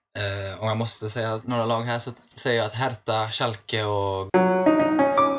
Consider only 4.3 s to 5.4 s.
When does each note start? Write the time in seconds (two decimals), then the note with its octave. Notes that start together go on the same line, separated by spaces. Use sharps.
4.34 F#3
4.66 D#4
4.79 D#4
4.99 C#4
5.17 D6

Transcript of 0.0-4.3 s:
eh, om jag måste säga några lag här, så säger jag att Hertha, Schalke och